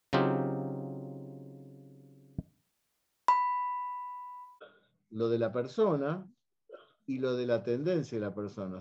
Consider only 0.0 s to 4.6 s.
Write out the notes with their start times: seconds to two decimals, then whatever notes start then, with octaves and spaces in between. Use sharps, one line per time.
0.13 C#3 F#3 C4 D#4 F4 G4
3.28 B5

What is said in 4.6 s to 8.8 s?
lo de la persona y lo de la tendencia de la persona.